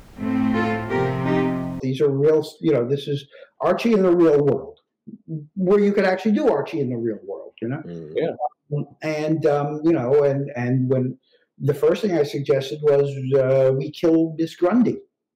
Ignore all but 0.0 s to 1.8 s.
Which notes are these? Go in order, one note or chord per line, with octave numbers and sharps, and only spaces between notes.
A2 A3 C4
F4 A4
C3 F3 C4 G4 A#4
D#4 G4